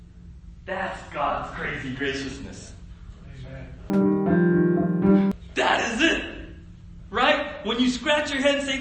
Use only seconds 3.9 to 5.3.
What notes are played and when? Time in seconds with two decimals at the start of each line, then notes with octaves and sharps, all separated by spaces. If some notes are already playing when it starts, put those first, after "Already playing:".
Already playing: D#3 G3
4.00 D#3 G3
4.26 F3
4.51 D#3
4.76 F3
5.02 D#3 G3